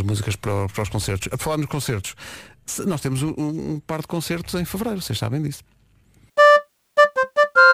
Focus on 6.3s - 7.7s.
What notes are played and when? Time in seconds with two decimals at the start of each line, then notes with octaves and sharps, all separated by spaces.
6.38 D5
6.98 D5
7.17 C5
7.37 D5
7.56 C5 F6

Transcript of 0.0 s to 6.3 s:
músicas para, para os concertos. A falar nos concertos, se- nós temos um, um par de concertos em fevereiro, vocês sabem disso.